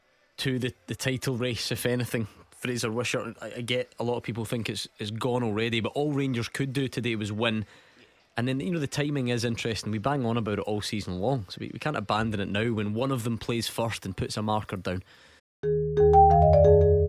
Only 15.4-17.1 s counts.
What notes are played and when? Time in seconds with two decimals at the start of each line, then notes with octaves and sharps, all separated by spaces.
15.63 D#2 D#3 G#4
15.97 D#2 D#3 G#4
16.13 G5
16.30 F2 D#3 F5
16.42 D#5
16.53 D5
16.64 F2 D#3 G#4
16.81 G#4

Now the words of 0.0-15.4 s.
to the, the title race, if anything? Fraser Wishart, I, I get a lot of people think it's, it's gone already, but all Rangers could do today was win. And then, you know, the timing is interesting. We bang on about it all season long, so we, we can't abandon it now when one of them plays first and puts a marker down.